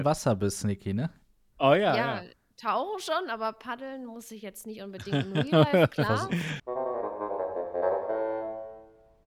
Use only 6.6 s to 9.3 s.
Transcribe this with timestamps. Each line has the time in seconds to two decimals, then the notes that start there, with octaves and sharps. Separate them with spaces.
6.67 B2
6.76 C3
6.85 B2
6.94 A#2
7.02 G#2
7.20 G#2
7.29 G2
7.38 F#2
7.56 F2
7.74 F2
7.82 F#2
7.91 G2
8.08 A2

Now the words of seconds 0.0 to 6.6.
Wasser bist, Niki, ne? Oh ja, ja, ja. tauchen schon, aber paddeln muss ich jetzt nicht unbedingt im Real Life, klar.